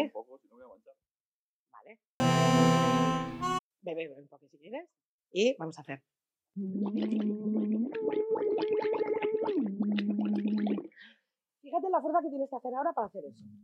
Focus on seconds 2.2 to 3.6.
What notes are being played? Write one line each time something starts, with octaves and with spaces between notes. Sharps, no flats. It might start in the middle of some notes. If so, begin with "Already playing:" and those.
Already playing: C3 E3 B3 C4 E4 A4
F#4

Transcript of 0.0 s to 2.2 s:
Un poco, si no voy a manchar. Vale.